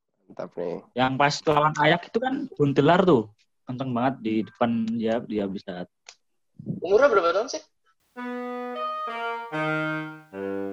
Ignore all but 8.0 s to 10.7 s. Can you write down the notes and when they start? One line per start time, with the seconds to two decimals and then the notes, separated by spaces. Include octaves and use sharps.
8.17 B3
8.75 D#5
9.07 A#3
9.52 D#3
10.32 G2